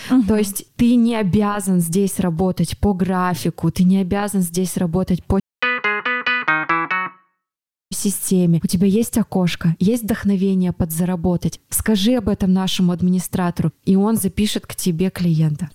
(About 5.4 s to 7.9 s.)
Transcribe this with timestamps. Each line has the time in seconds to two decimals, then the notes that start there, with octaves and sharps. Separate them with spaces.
5.62 B3 B4
5.84 G#3 G#4
6.05 B3 B4
6.26 B3 B4
6.48 D#3 D#4
6.69 E3 E4
6.91 F#3 F#4